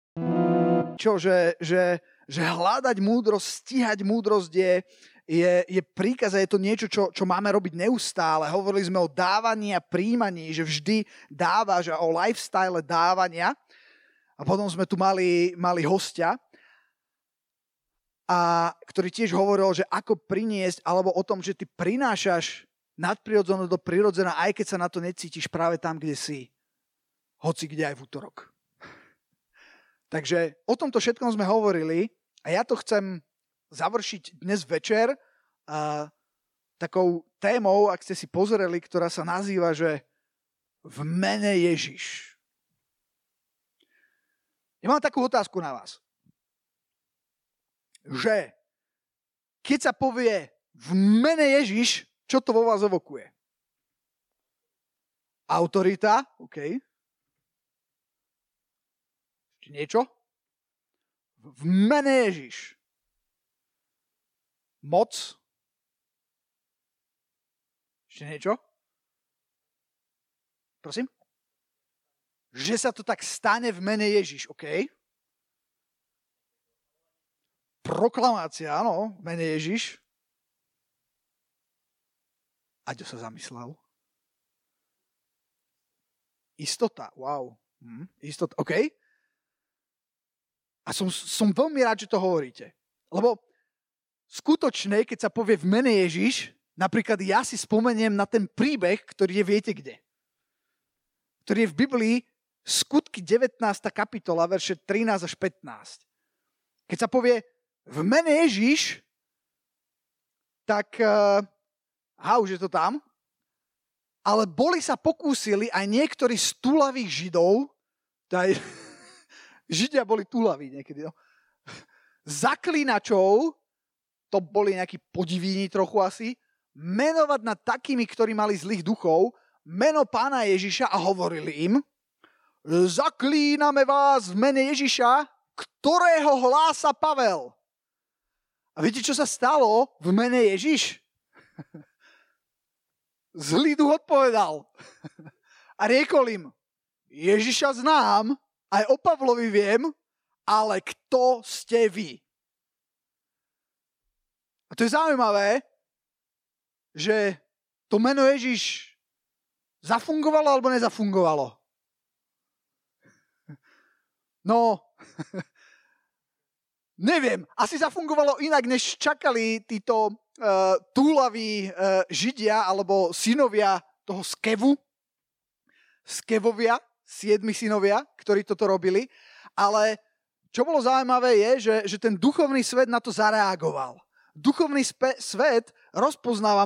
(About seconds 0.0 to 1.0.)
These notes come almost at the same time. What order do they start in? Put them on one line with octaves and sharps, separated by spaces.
E3 B3 F3 D#4 F4